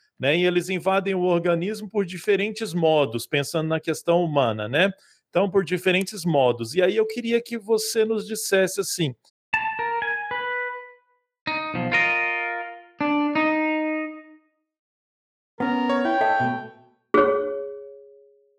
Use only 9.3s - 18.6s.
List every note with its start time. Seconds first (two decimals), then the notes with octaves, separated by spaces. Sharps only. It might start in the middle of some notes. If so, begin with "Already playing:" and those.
9.54 A5
9.79 A#4
10.02 G#5
10.31 B4
11.47 D#4
11.74 B1 F3
11.92 F4 A#4 D#5
13.01 D4
13.35 D#4
15.60 B3 C#4 A#4
15.90 C#5
16.05 E4 G5
16.21 A4 D#5 E5
16.40 B2 A3
17.14 G#4 C#5